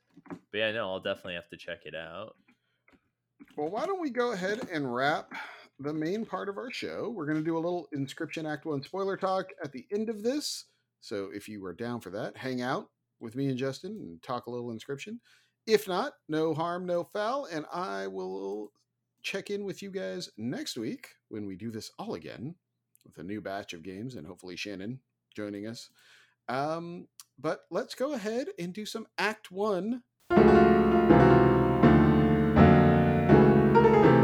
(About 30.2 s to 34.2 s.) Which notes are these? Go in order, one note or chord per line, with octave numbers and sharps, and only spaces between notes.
F4
C#2 C#3 F3 A3 F#4
F#4
F4
F4
C#2 C3 E3 F4
F#4
F4
D#2 D3 F3 A3
F2 D3 F#3 A#3
C#2 C#3 E3 A3 F#4
A#4
A4
G#4
C3 E3 A3 G4